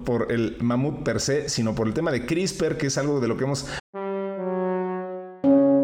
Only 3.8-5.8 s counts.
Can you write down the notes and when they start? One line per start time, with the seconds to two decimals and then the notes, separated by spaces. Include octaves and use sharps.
3.94 G3
4.38 F#3
5.44 C#3 C#4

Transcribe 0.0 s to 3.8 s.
por el mamut per se, sino por el tema de CRISPR, que es algo de lo que hemos